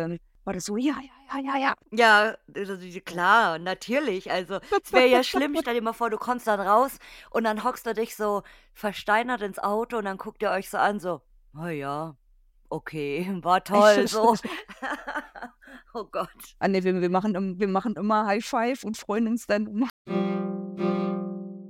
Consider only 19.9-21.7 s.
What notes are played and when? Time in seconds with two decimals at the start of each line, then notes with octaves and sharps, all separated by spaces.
20.07 F3 G3
20.78 F3 G3